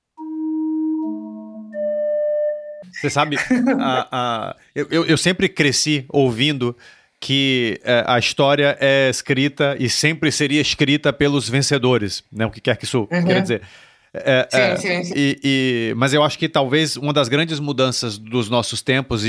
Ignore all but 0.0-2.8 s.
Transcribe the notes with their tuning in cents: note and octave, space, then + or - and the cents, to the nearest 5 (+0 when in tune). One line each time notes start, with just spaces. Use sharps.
D#4 +15
A3 -35
D5 +30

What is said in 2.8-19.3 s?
Você sabe, a, a, eu, eu sempre cresci ouvindo que é, a história é escrita e sempre seria escrita pelos vencedores, né? O que quer que isso uhum. quer dizer. É, sim, é, sim, sim. E, e, mas eu acho que talvez uma das grandes mudanças dos nossos tempos e